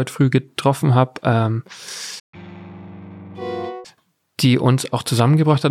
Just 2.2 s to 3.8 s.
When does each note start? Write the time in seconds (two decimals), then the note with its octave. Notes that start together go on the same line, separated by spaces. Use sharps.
2.35 G2 F3
3.38 A#3 F4 F#4 B4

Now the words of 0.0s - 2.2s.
heute früh getroffen habe, ähm,